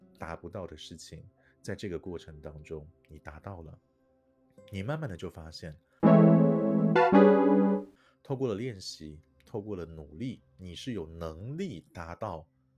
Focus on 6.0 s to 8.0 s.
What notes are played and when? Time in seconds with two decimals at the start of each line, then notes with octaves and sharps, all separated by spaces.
6.03 E3 G#3 A3 C4 C#5 E5
6.95 F#4 B4 F5 A5
7.12 G3 C#4 D4 G#4 B4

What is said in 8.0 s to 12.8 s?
透过了练习。透过了努力，你是有能力达到